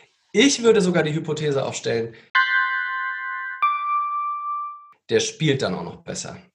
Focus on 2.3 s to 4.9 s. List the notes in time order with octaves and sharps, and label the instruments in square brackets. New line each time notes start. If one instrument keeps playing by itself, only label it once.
[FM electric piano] C6 F#6 G6 A6 B6 C7
D6